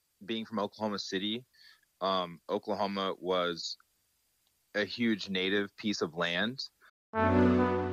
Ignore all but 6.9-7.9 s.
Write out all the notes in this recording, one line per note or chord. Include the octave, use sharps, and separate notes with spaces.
F#2 F#3 A3 B3 D4
B3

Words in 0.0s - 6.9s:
being from Oklahoma City, um, Oklahoma was a huge native piece of land